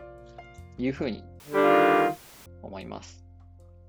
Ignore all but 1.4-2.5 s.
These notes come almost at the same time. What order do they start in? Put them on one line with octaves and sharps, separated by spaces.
D3 G3 D4 F4 D#3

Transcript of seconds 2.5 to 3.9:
思います。